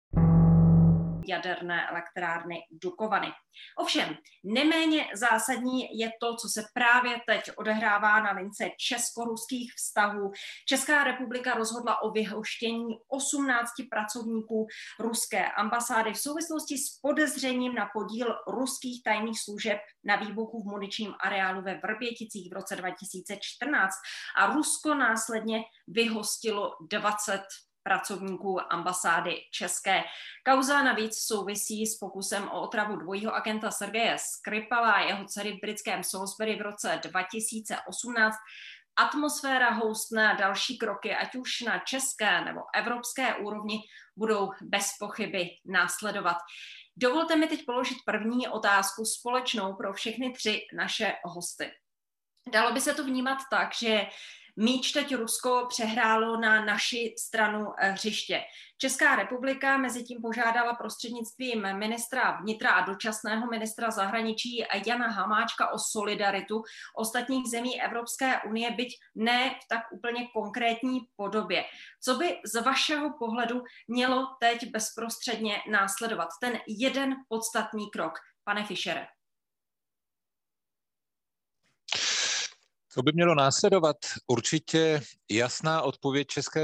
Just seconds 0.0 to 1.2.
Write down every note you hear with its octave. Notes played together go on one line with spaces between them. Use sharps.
F#1 E3